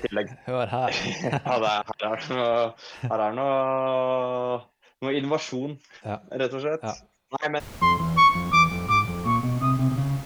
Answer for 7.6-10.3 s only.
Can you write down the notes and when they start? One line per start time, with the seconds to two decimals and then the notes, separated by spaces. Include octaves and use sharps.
7.82 F2 C6
8.00 E2
8.17 C#6
8.35 F2
8.53 E2 D6
8.71 F2
8.89 G#2 D6
9.08 F2
9.26 A#2 C#6
9.43 B2
9.61 C3 D#6
9.79 C3
9.91 C3
9.98 C#3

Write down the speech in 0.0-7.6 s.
tillegg Hør her. ja, det er, her er det noe, her er noe, noe innovasjon, Ja. rett og slett. Ja. Nei, men